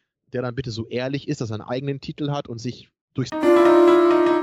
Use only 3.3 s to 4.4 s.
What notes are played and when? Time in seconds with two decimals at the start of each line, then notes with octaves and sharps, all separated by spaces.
3.32 D#4
3.42 D4 F4
3.56 E4
3.65 D#4
3.88 E4
4.11 D#4
4.26 D#4